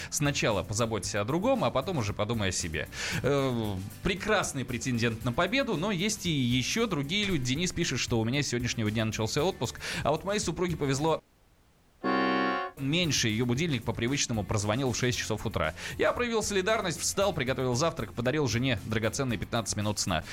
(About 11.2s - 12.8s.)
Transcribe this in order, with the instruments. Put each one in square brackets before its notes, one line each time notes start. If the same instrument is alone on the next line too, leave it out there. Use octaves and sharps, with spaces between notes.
[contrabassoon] C2 [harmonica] C4 C#4 F4 [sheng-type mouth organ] F#4 C#5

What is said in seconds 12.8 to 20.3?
меньше. Ее будильник по привычному прозвонил в 6 часов утра. Я проявил солидарность, встал, приготовил завтрак, подарил жене драгоценные 15 минут сна.